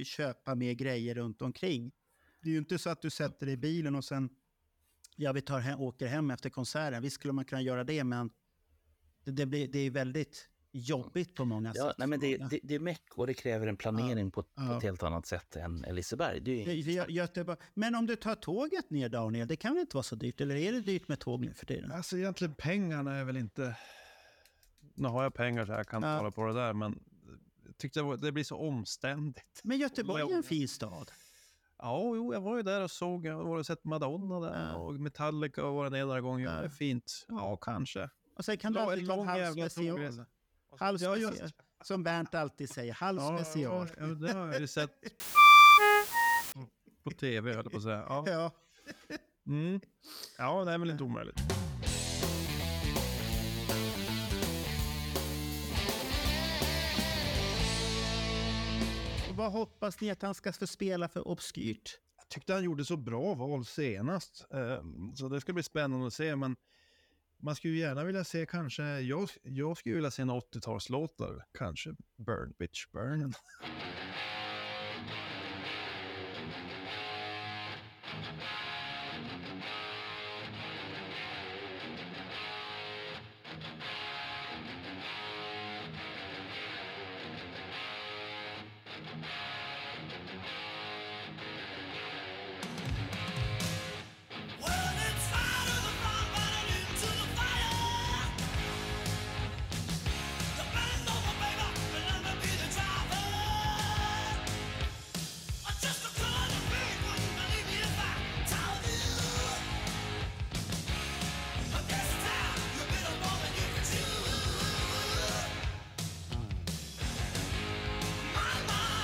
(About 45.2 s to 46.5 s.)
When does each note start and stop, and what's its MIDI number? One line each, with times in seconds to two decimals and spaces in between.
45.37 45.79 86
45.79 46.00 68
46.14 46.38 82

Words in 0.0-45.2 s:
köpa mer grejer runt omkring. Det är ju inte så att du sätter dig i bilen och sen ja, vi tar hem, åker hem efter konserten. Visst skulle man kunna göra det, men det, det, blir, det är väldigt jobbigt på många Ja, sätt. nej, men det, det, det är meck och det kräver en planering på, på Ja. ett helt annat sätt än Liseberg. Det är, ju- Gö- Göteborg. Men om du tar tåget ner Daniel, det kan väl inte vara så dyrt? Eller är det dyrt med tåg nu för tiden? Alltså egentligen pengarna är väl inte... Nu har jag pengar så jag kan Ja. tala på det där, men jag tyckte det, var, det blir så omständigt. Men Göteborg är en fin stad. Ja, jo, jag var ju där och såg, jag har sett Madonna där Ja. och Metallica var den ena gången. Ja, Ja. det är fint. Ja, kanske. Och sen kan du Ja, alltid ta en lång halv Ja, just. Som Bernt alltid säger, halv Ja, special. ja, det har jag ju sett